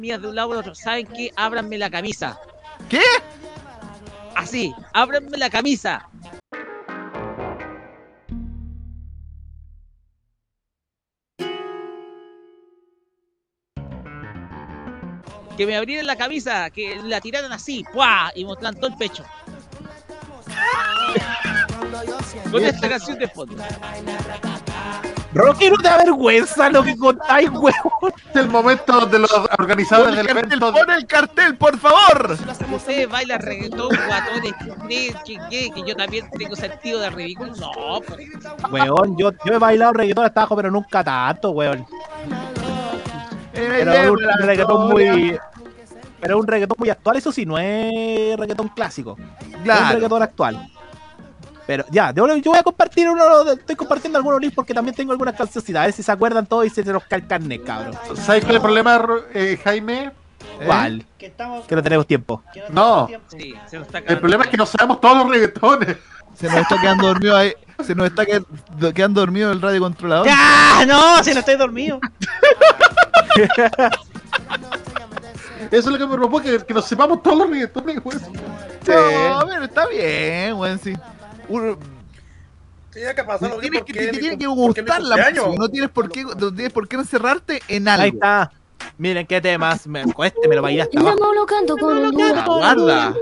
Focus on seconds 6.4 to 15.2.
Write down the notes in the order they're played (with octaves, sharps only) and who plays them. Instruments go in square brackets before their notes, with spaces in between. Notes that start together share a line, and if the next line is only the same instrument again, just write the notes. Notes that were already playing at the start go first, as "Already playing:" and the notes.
[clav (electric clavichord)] B3 D4 D#4 A4 B4 C5
G#4 A#4
F#3 G#3 C4 D#4
A#1 A2 D#3 G#4 D5
A1 E2 G#2 B2 F4
D#4 B4 C5 G5
[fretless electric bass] D1 A#3
[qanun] F4 F#4 G#4 B5
[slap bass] C#2
B1
D3
G#2
F2
D2
D2
B3
F3